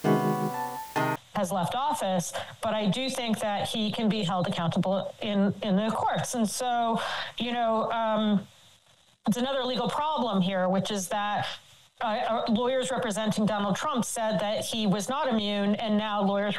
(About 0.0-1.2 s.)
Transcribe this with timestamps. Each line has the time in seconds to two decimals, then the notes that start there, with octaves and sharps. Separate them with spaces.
0.04 C3 D#3 G#3 B3 C#4 F#4
0.54 A5
0.96 C3 D#3 G#3 A5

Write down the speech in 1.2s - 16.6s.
has left office. But I do think that he can be held accountable in in the courts. And so, you know. Um, it's another legal problem here, which is that uh, uh, lawyers representing Donald Trump said that he was not immune, and now lawyers